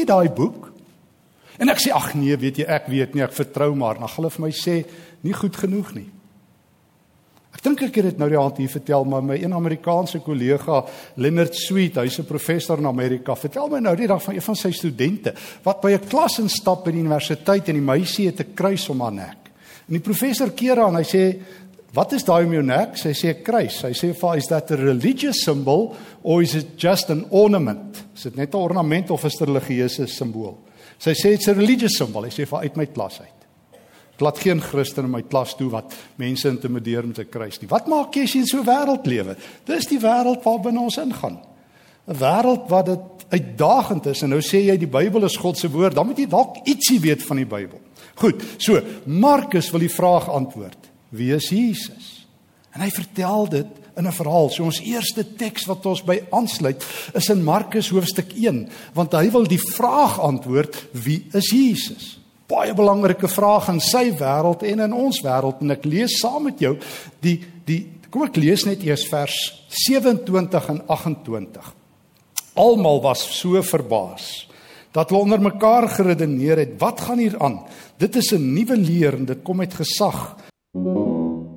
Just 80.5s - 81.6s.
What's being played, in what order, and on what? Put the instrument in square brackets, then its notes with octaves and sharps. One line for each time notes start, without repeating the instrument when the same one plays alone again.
[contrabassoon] F#2
F#3
G#2
E2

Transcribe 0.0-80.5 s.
daai boek?" En ek sê, "Ag nee, weet jy, ek weet nie, ek vertrou maar." Dan hulle vir my sê, "Nie goed genoeg nie." Ek dink ek het dit nou die aand hier vertel, maar my een Amerikaanse kollega, Leonard Sweet, hy's 'n professor in Amerika, vertel my nou die dag van een van sy studente wat by 'n klas instap by die universiteit en die meisie het 'n kruis om haar nek. En die professor keer aan, hy sê, "Wat is daai om jou nek?" Sy sê, "'n Kruis." Hy sê, "For is that a religious symbol or is it just an ornament?" Is dit net 'n ornament of is dit 'n religieuse simbool? Sy sê, "It's a religious symbol." Hy sê, "Vir uit my klas uit." Laat geen Christen in my klas toe wat mense intimideer met 'n kruis nie. Wat maak jy as jy in so 'n wêreld lewe? Dis die wêreld waarbinne ons ingaan. 'n wêreld wat dit uitdagend is en nou sê jy die Bybel is God se woord, dan moet jy dalk ietsie weet van die Bybel. Goed, so Markus wil die vraag antwoord. Wie is Jesus? En hy vertel dit in 'n verhaal. So ons eerste teks wat ons by aansluit is in Markus hoofstuk 1, want hy wil die vraag antwoord: Wie is Jesus? Baie belangrike vraag in sy wêreld en in ons wêreld en ek lees saam met jou die die kom ek lees net eers vers 27 en 28. Almal was so verbaas dat hulle onder mekaar geredeneer het, wat gaan hier aan? Dit is 'n nuwe leer en dit kom met gesag.